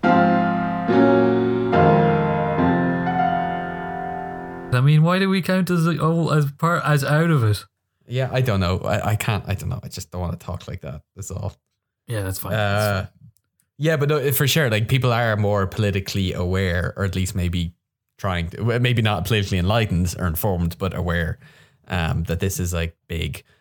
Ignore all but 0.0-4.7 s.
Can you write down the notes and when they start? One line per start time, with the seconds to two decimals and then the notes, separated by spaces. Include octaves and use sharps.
0.03 G#2 F3 C4 F5
0.88 A#2 F#3 C#4
1.72 F2 D#3 G#3 C4 F5
2.57 F2 C3 F3 C4
3.06 F#5
3.18 F5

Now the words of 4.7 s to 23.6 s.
I mean, why do we count as oh as part as out of it? yeah, I don't know. I, I can't. I don't know. I just don't want to talk like that. That's all. Yeah, that's fine. That's Uh, yeah, but no, for sure, like people are more politically aware, or at least maybe trying to, maybe not politically enlightened or informed, but aware um, that this is like big.